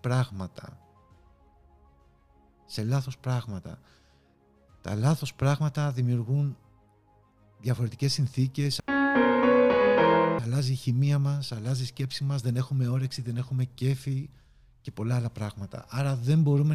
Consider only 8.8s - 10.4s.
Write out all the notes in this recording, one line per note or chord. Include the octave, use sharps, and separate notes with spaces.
C#4
B2 A#4 C5
B2 B4 C#5
G#3 B4 C#5
E3 A#4 C5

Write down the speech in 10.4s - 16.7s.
αλλάζει η χημεία μας, αλλάζει η σκέψη μας, δεν έχουμε όρεξη, δεν έχουμε κέφι και πολλά άλλα πράγματα. Άρα δεν μπορούμε